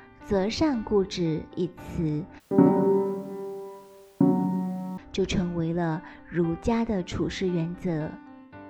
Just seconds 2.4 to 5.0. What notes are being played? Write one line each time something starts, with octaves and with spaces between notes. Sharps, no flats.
G3
F#3
G3
F#3